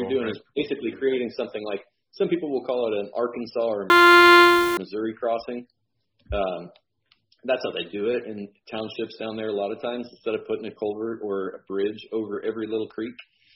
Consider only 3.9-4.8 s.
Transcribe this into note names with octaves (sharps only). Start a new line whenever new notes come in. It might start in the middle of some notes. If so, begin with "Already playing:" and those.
Already playing: F4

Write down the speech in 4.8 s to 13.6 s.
Missouri crossing. Um, that's how they do it in townships down there. A lot of times, instead of putting a culvert or a bridge over every little creek,